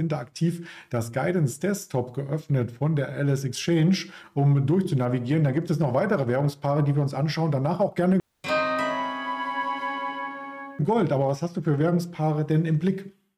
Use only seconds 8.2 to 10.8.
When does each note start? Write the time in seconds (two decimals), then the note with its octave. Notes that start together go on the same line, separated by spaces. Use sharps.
8.44 F#3 C4 D#4
8.79 C#4 C#5 E5 B5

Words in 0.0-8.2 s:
interaktiv das Guidance Desktop geöffnet von der LS Exchange, um durchzunavigieren, da gibt es noch weitere Währungspaare, die wir uns anschauen, danach auch gerne